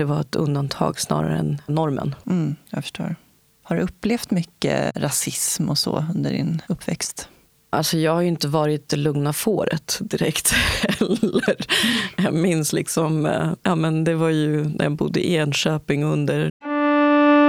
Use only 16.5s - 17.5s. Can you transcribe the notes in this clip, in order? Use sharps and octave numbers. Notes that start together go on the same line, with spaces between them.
D4